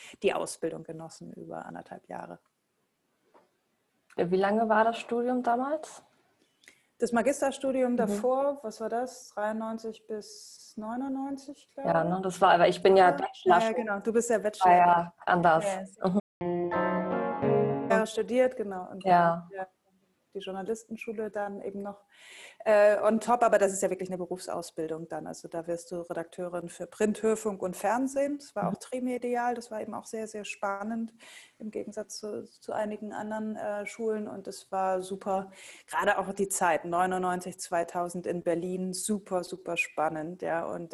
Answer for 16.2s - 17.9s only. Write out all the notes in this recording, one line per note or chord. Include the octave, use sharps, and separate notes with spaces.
F3
F#3 D#4 C5 E5 A5
A#3 C#4 F5
C#3 G#3 A#3